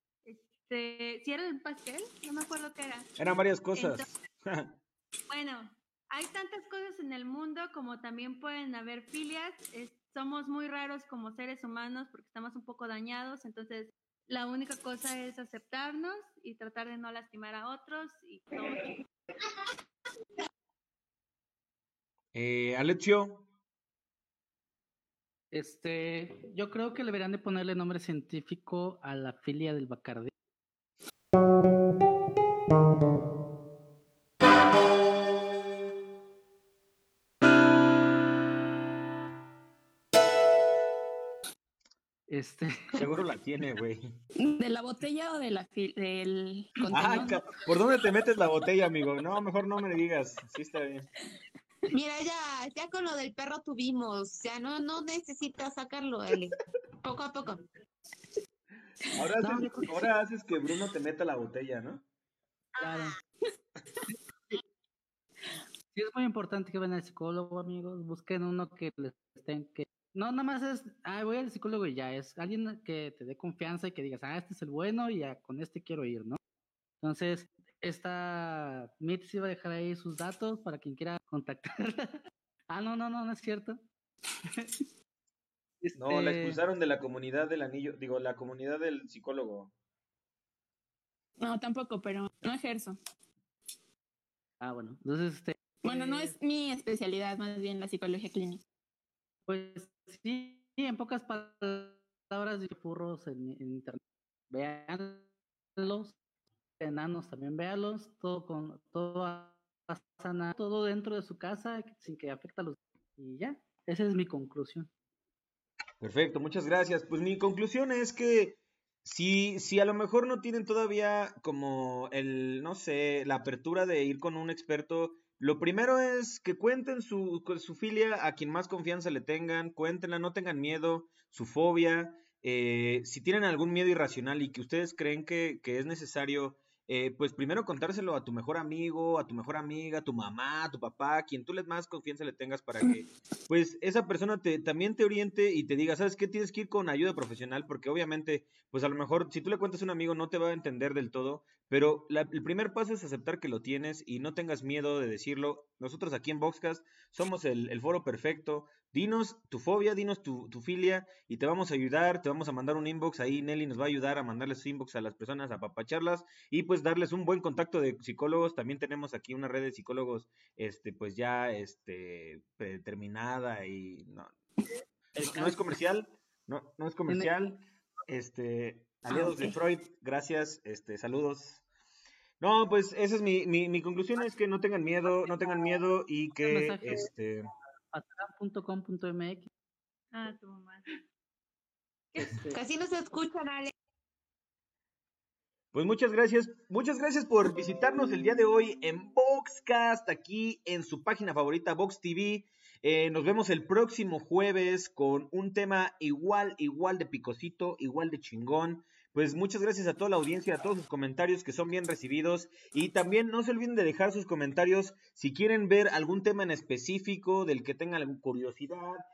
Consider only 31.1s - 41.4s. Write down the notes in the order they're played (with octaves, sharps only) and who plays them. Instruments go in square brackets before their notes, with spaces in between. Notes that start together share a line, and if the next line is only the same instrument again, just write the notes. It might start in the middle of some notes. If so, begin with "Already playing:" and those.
[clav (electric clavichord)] F#3
F#3
G4
G#4
D#3
D3
[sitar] F#2 B3 B4
G3
[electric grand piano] C3 D4 E4 F6 F#6 D#7
[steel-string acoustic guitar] A4 B4 E5 F#5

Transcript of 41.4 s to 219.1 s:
Este, seguro la tiene, güey. ¿De la botella o de la fil- del Ah, ¿por dónde te metes la botella, amigo? No, mejor no me digas. Sí, está bien. Mira, ya, ya con lo del perro tuvimos, ya no, no necesitas sacarlo, Ale. Poco a poco. Ahora No, haces, ahora haces que Bruno te meta la botella, ¿no? claro. Sí es muy importante que vayan al psicólogo, amigos. Busquen uno que les estén que no nada más es, ah, voy al psicólogo y ya es alguien que te dé confianza y que digas, ah, este es el bueno y ya con este quiero ir, ¿no? Entonces, esta Mitzi sí va a dejar ahí sus datos para quien quiera contactarla. ah, no, no, no, no es cierto. No, la Este, expulsaron de la comunidad del anillo, digo, la comunidad del psicólogo. No, tampoco, pero no ejerzo. Ah, bueno, entonces, este, Bueno, no Eh, es mi especialidad, más bien la psicología clínica. Pues sí, en pocas palabras, de furros en, en internet. Veanlos, enanos también véanlos, todo con todo todo dentro de su casa sin que afecte a los y ya, esa es mi conclusión. Perfecto, muchas gracias. Pues mi conclusión es que si, si a lo mejor no tienen todavía como el, no sé, la apertura de ir con un experto, lo primero es que cuenten su, su filia a quien más confianza le tengan, cuéntenla, no tengan miedo, su fobia, eh, si tienen algún miedo irracional y que ustedes creen que, que es necesario, eh, pues primero contárselo a tu mejor amigo, a tu mejor amiga, a tu mamá, a tu papá, a quien tú les más confianza le tengas para que pues esa persona te, también te oriente y te diga, ¿sabes qué? Tienes que ir con ayuda profesional porque obviamente, pues a lo mejor si tú le cuentas a un amigo no te va a entender del todo, pero la- el primer paso es aceptar que lo tienes y no tengas miedo de decirlo. Nosotros aquí en Boxcast somos el, el foro perfecto. Dinos tu fobia, dinos tu, tu filia y te vamos a ayudar, te vamos a mandar un inbox ahí, Nelly nos va a ayudar a mandarles inbox a las personas, a papacharlas y pues darles un buen contacto de psicólogos. También tenemos aquí una red de psicólogos, este, pues ya, este, predeterminada y no, no es comercial, no, no es comercial, este, aliados de ok. Freud, gracias, este, saludos. No, pues esa es mi, mi, mi conclusión es que no tengan miedo, no tengan miedo y que, mensaje. este, Patreon.com.mx Ah, tu mamá. este, Casi no se escuchan, Ale. Pues muchas gracias, muchas gracias por visitarnos el día de hoy en Boxcast, aquí en su página favorita, Box TV. Eh, nos vemos el próximo jueves con un tema igual, igual de picosito, igual de chingón. Pues muchas gracias a toda la audiencia, a todos sus comentarios que son bien recibidos. Y también no se olviden de dejar sus comentarios si quieren ver algún tema en específico, del que tengan alguna curiosidad,